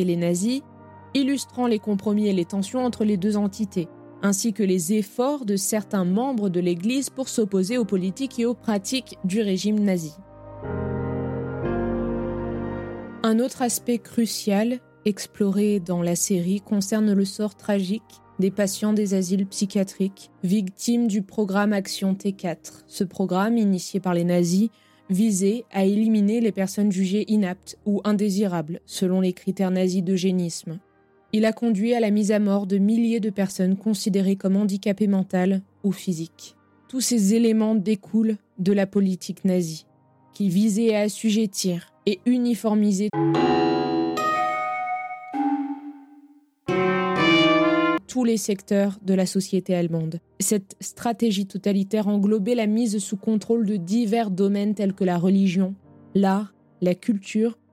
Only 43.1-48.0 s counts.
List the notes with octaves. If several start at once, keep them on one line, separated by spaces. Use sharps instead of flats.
D3 E4
E2 C4 E4 F4
D#5
F#5
C#4 D4
F#3 C4
E3 D#4 B4 D5
F4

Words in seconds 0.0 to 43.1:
les nazis, illustrant les compromis et les tensions entre les deux entités, ainsi que les efforts de certains membres de l'Église pour s'opposer aux politiques et aux pratiques du régime nazi. Un autre aspect crucial exploré dans la série concerne le sort tragique des patients des asiles psychiatriques, victimes du programme Action T4. Ce programme, initié par les nazis, visait à éliminer les personnes jugées inaptes ou indésirables selon les critères nazis d'eugénisme. Il a conduit à la mise à mort de milliers de personnes considérées comme handicapées mentales ou physiques. Tous ces éléments découlent de la politique nazie, qui visait à assujettir et uniformiser